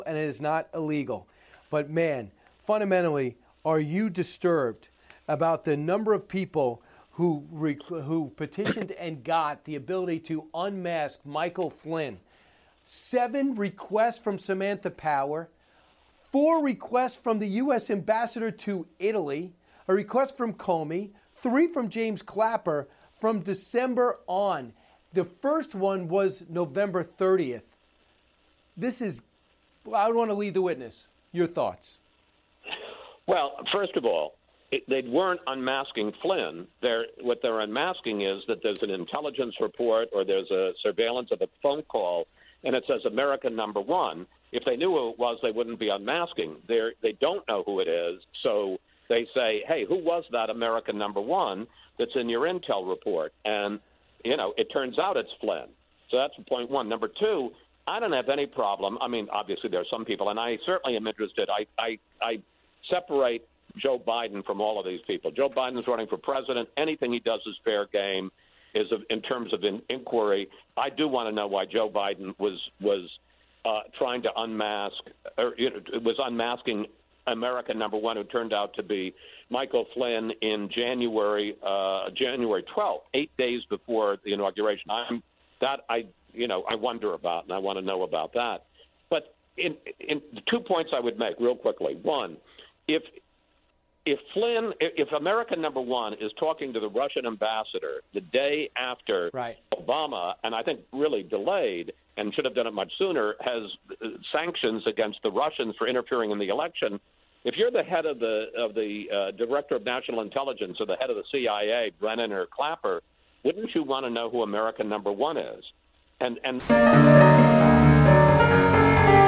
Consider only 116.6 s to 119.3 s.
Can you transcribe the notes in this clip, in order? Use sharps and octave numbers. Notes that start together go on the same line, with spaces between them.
A#3 D5
D#5
D3
D5
F#3
D#5
A#3
D2
D3
F#3 D5
F#1
A#4
F#2
F#1 A4
F#1
G4